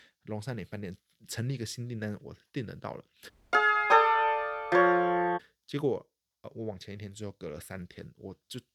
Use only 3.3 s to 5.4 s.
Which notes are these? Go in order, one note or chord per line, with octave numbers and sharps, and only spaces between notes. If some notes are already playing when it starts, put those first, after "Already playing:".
G#4 F5
A4 D5 G5 D#6
F3 C#5